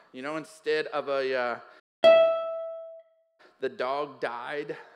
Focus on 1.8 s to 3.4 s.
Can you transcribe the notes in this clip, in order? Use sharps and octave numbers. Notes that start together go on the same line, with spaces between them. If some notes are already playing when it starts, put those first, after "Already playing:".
E5